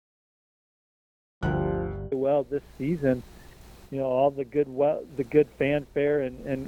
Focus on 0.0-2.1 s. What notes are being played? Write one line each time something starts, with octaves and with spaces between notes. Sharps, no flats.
G1 D2 C3 F3 G3 A#4 F#6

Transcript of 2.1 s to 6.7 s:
well this season, you know all the good well the good fanfare and, and,